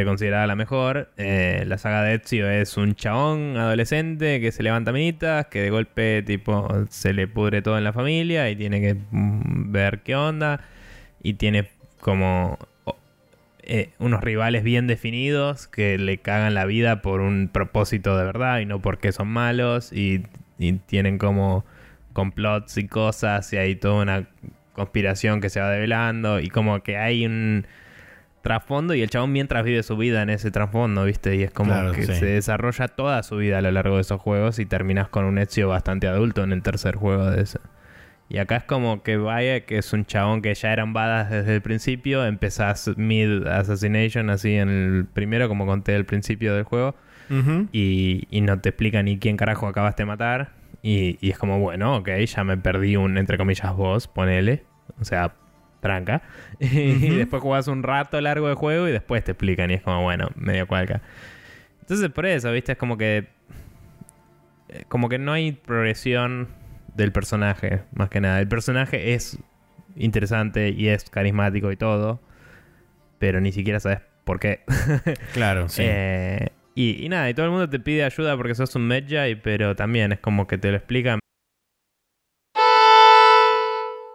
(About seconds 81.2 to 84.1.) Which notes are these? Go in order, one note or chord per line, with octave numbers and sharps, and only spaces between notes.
A4 B4